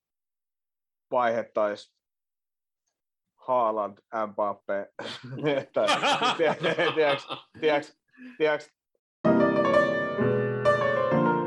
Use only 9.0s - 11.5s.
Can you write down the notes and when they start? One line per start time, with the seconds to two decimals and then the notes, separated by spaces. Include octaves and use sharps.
9.24 C3 E3 G3 A#3 D#5
9.40 D5
9.56 D5
9.65 C#5
9.74 D5
10.18 B2 G#3
10.65 D5
10.81 C#5
10.96 C5
11.11 D3 F3 A#3 C5
11.26 A#4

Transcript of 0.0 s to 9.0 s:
vaihettaisiin Haaland, Mbappe, tiedätkö,